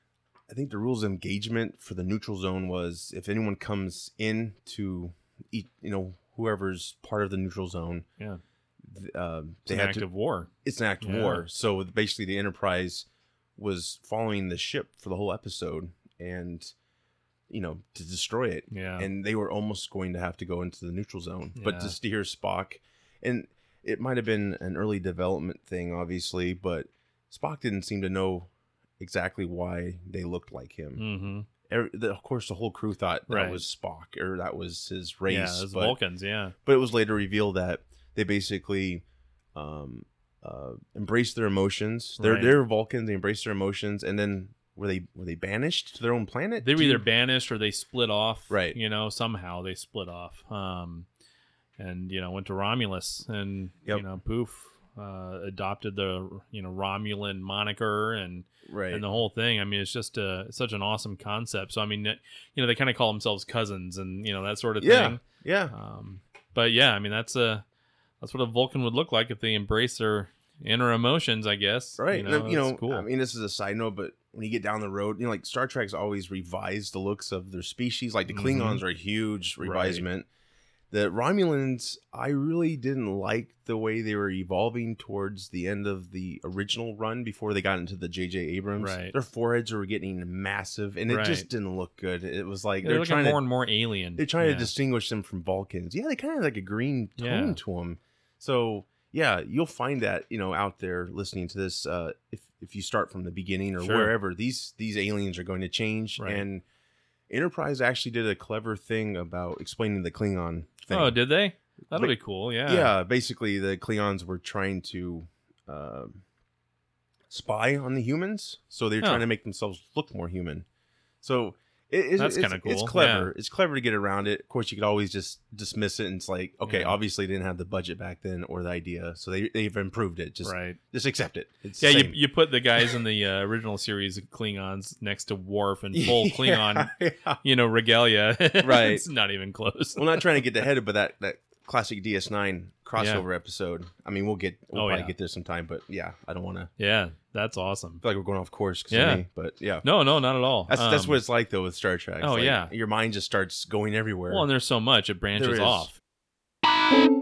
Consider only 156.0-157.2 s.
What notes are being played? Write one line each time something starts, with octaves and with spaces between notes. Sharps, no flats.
D#4 A#5 B5 D6 F#6
C4 C#4 A4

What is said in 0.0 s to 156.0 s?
I think the rules of engagement for the neutral zone was if anyone comes in to, eat, you know, whoever's part of the neutral zone, Yeah. th- It's they an had act to. of war. It's an act of Yeah. war. So basically, the Enterprise was following the ship for the whole episode, and you know to destroy it. Yeah. And they were almost going to have to go into the neutral zone, Yeah. but just to hear Spock, and it might have been an early development thing, obviously, but Spock didn't seem to know exactly why they looked like him. Mm-hmm. Every- the- of course, the whole crew thought that Right. was Spock or that was his race. Yeah. But- Vulcans. Yeah. but it was later revealed that they basically um, uh, embraced their emotions. They're Right. they're Vulcans. They embraced their emotions, and then were they were they banished to their own planet? They were either banished or they split off. Right. You know, somehow they split off. Um, and you know went to Romulus, and Yep. you know, poof, uh, adopted the you know Romulan moniker and right. and the whole thing. I mean, it's just uh it's such an awesome concept. So I mean, you know, they kind of call themselves cousins and you know that sort of yeah, thing. yeah, Um, but yeah, I mean that's a that's what a Vulcan would look like if they embrace their inner emotions. I guess. right. You know, know, you know cool. I mean, this is a side note, but when you get down the road, you know, like Star Trek's always revised the looks of their species. Like the Mhm. Klingons are a huge revisement. The Romulans, I really didn't like the way they were evolving towards the end of the original run before they got into the J.J. Abrams. Right. Their foreheads were getting massive, and it Right. just didn't look good. It was like they're, they're, looking trying more to and more alien. they're trying Yeah. to distinguish them from Vulcans. Yeah, they kind of like a green tone Yeah. to them. So yeah, you'll find that you know out there listening to this. Uh, if if you start from the beginning or Sure. wherever, these these aliens are going to change. Right. And Enterprise actually did a clever thing about explaining the Klingon thing. Oh, did they? That'll But- be cool. Yeah. yeah. basically the Klingons were trying to uh, spy on the humans, so they're Huh. trying to make themselves look more human. So it, it's, That's kinda cool. It's clever. yeah. It's clever to get around it. Of course, you could always just dismiss it, and it's like, okay, Yeah. obviously they didn't have the budget back then or the idea, so they they've improved it. Just Right. just accept it. It's Yeah, you, you put the guys in the uh, original series of Klingons next to Worf and full Klingon, Yeah. you know, regalia. Right. it's not even close. Well, not trying to get ahead of, but that that classic DS9 crossover episode. I mean, we'll get we'll Oh, probably yeah. get there sometime, but yeah, I don't want to. yeah, that's awesome. feel like we're going off course. Yeah. me, but yeah. No, no, not at all. That's that's Um, what it's like though with Star Trek. It's Oh, like yeah. your mind just starts going everywhere. Well, and there's so much it branches off.